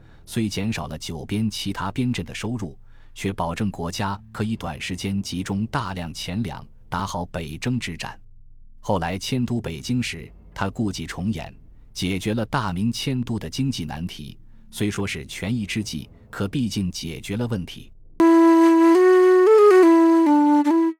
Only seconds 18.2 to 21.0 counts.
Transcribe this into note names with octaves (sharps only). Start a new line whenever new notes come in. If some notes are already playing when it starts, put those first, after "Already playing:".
Already playing: E4
F#4
A4
G#4
F#4
E4
D4
D4
E4